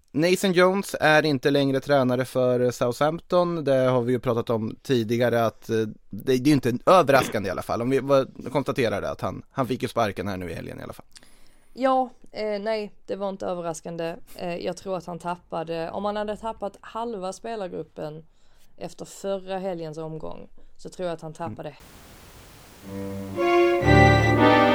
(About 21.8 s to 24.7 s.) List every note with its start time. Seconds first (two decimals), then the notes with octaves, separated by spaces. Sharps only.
22.85 G2
23.39 F4 C#5
23.84 D2 A2 F3 D4 G4 B6
24.37 B3 D4 D#4 G4 A4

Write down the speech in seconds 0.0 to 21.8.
Nathan Jones är inte längre tränare för Southampton. Det har vi ju pratat om tidigare att eh, det, är inte överraskande i alla fall. Om vi konstaterar det att han, han fick ju sparken här nu i helgen i alla fall. Ja, eh, nej, det var inte överraskande. Eh, jag tror att han tappade, om han hade tappat halva spelargruppen efter förra helgens omgång så tror jag att han tappade mm.